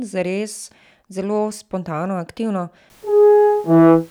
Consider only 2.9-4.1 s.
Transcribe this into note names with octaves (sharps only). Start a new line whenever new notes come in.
G#4
E3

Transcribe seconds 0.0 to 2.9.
zares zelo spontano, aktivno